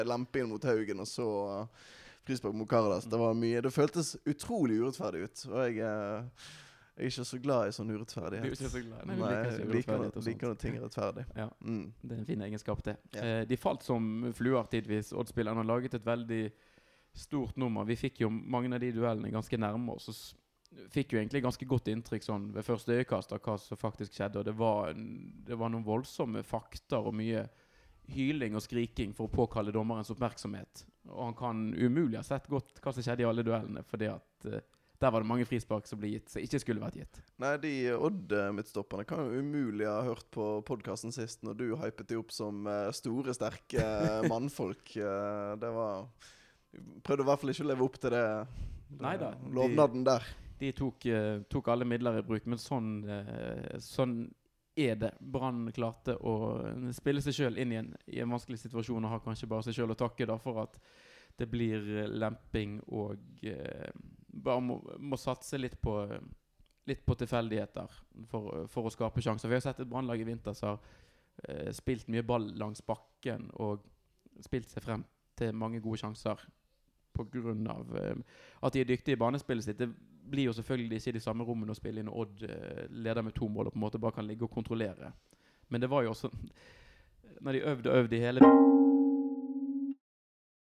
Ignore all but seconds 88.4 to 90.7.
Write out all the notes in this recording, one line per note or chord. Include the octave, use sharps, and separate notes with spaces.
C4 C#4 A#4 D#5 C6